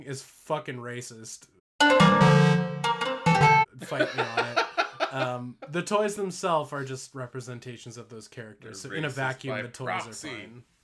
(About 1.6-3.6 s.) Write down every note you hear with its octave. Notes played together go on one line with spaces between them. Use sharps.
D4
C4
E3 G3 A#3
D3 F3
A#3
A#3
C4
E3 A4
G4
D3 A4